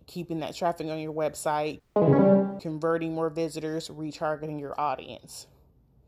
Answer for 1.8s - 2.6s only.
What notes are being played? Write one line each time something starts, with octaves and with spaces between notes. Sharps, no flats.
G#3
E3
C#3
C#4
G3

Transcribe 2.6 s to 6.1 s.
converting more visitors, retargeting your audience.